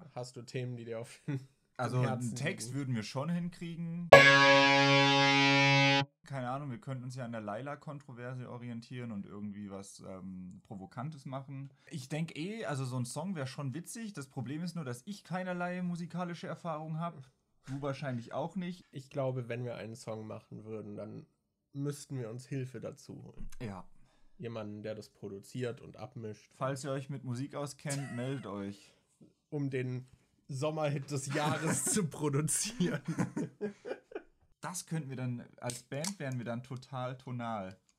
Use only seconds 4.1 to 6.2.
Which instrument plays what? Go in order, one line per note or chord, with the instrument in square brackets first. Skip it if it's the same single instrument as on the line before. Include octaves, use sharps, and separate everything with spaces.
[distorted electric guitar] C#3 [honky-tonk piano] C#5